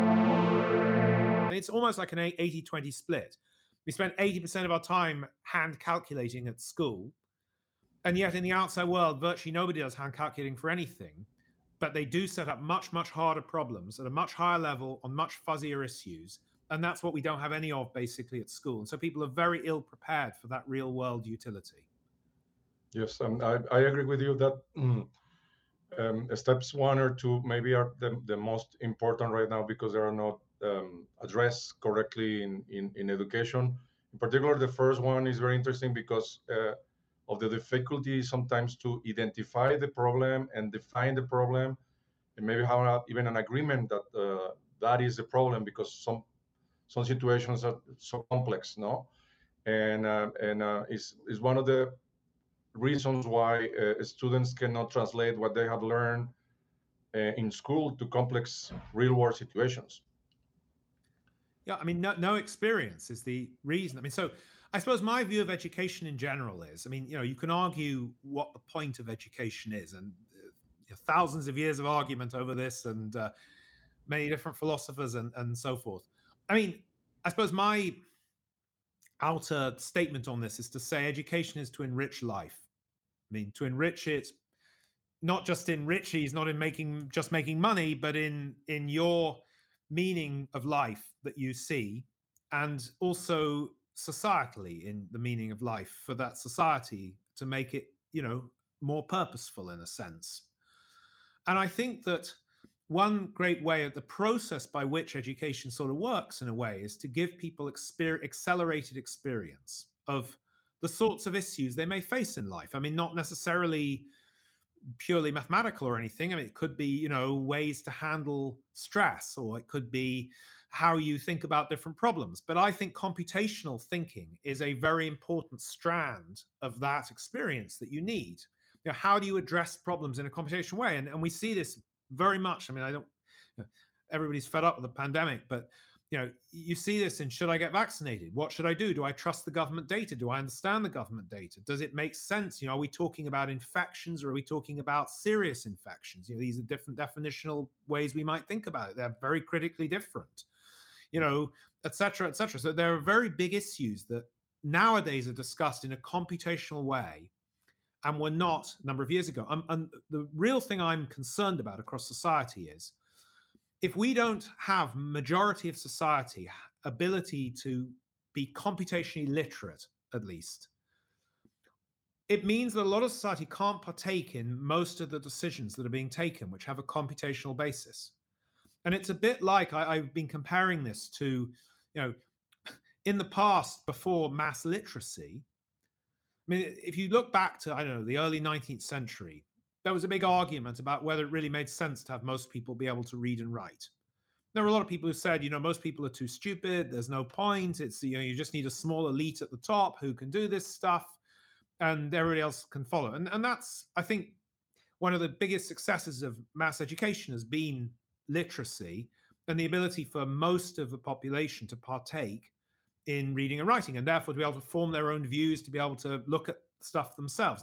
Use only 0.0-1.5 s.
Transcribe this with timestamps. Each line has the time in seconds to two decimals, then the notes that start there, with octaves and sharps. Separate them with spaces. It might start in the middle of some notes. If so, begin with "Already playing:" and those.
Already playing: A2 F3 A3
0.24 A#2 F3